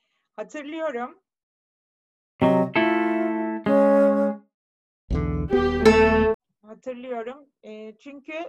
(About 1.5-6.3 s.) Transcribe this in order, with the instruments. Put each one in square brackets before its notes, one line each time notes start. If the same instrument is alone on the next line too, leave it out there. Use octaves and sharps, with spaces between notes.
[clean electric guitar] C3 F#3 [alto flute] D#5
[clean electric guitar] A3 E4 A4 [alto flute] F4
[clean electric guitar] G#3 [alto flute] C#4
[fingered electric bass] B1 E2 D3
[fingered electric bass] D#1 B3 [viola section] G4
[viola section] A3 [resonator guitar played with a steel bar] A4